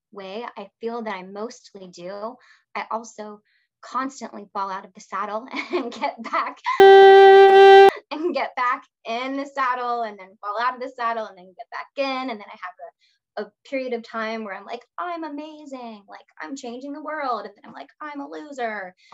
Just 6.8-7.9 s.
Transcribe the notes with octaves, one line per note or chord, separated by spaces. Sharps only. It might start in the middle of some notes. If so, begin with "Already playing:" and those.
Already playing: G4
G4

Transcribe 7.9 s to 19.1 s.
and get back in the saddle and then fall out of the saddle and then get back in and then I have a, a period of time where I'm like I'm amazing like I'm changing the world and then I'm like I'm a loser